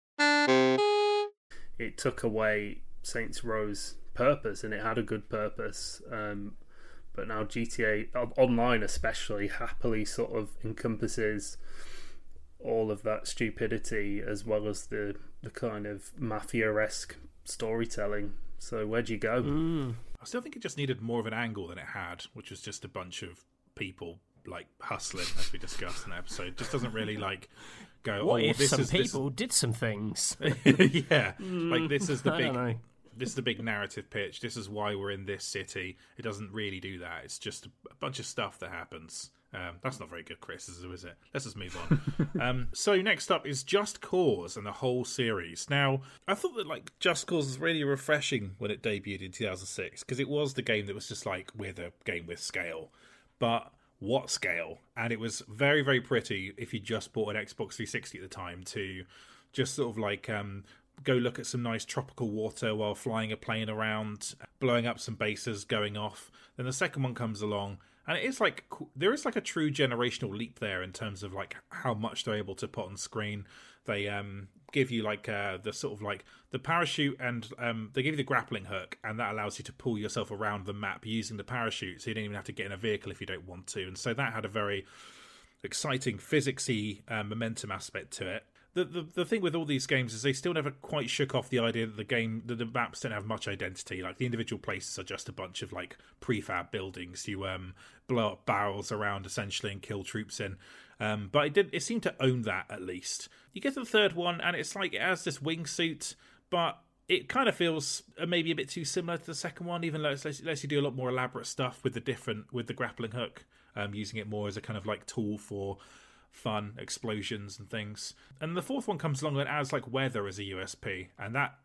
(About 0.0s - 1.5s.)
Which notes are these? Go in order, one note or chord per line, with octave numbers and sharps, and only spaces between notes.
D4
C3
G#4